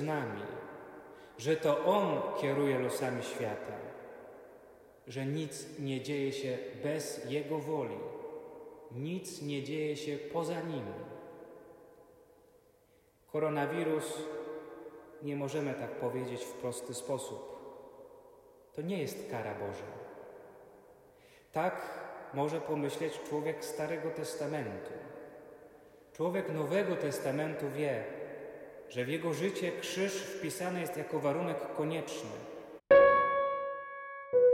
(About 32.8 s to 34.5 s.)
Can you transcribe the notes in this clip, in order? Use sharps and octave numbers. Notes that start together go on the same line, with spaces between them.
C#5
B4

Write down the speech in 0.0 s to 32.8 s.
nami, że to On kieruje losami świata, że nic nie dzieje się bez Jego woli, nic nie dzieje się poza Nim. Koronawirus nie możemy tak powiedzieć w prosty sposób to nie jest kara Boża. Tak może pomyśleć człowiek Starego Testamentu. Człowiek Nowego Testamentu wie, że w jego życie krzyż wpisany jest jako warunek konieczny,